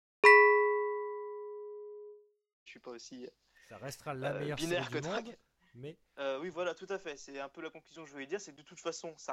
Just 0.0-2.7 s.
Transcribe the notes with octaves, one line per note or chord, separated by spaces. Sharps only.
G#4 B5 B6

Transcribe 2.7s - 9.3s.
suis pas aussi Ça restera la euh, meilleure binaire série que du monde, mais Euh, oui, voilà, tout à fait. C'est un peu la conclusion que je voulais dire, c'est que de toute façon, ça